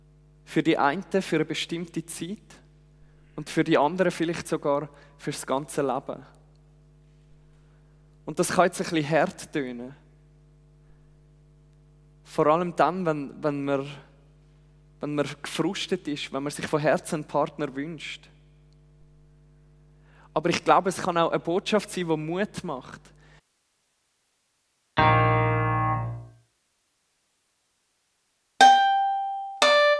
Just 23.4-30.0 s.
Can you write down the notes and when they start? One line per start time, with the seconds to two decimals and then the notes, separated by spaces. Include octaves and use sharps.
24.98 A#1 D#3 A#3 G6
28.61 G5
29.62 D5